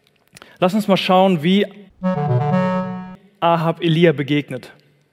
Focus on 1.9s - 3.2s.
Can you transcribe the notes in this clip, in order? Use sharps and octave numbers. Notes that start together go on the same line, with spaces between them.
F#3
D3
B2
D3
F#3